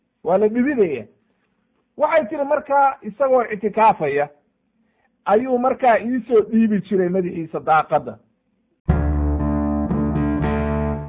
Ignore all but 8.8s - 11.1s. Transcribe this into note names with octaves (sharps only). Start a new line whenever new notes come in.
D2 D3 E3
D3
D2 D3
D2 D3 E3
D3
D2 D3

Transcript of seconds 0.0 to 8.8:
waa la dhibidaya waxay tiri marka isagoo ictikaafaya ayuu markaa iisoo dhiibi jiray madaxiisa daaqadda.